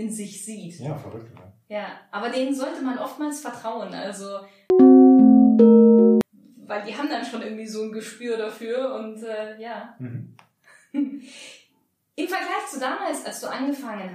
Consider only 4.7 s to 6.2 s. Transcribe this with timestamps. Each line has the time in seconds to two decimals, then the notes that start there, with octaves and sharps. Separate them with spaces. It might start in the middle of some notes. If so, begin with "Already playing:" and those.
Already playing: F#4
4.79 C4
5.19 A3
5.59 A3 A#4
5.98 F#4